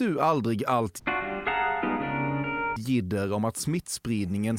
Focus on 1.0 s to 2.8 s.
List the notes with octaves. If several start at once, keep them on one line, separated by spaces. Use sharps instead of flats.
D4 F4 F#4
G3
G#4 F5 F#5 A5 A#5
G3 G#3 B3 D#4 F4
C#3 D4 A#4
A#4